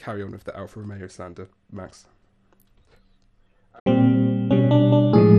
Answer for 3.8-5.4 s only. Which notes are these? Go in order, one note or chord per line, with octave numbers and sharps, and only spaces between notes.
A#2 G3 C4
B2 G3 C#4
D4
D4
A2 F3 G#3 G#4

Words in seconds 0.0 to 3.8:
carry on with the Alfa Romeo slander, Max? I